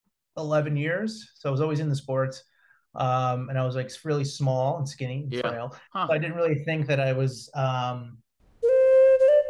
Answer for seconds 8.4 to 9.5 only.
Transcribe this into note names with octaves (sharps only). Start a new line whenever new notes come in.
A#4
C5
C5
D5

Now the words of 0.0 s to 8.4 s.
11 years so i was always in the sports um, and I was like really small and skinny and Yeah. frail. Huh. So I didn't really think that I was um,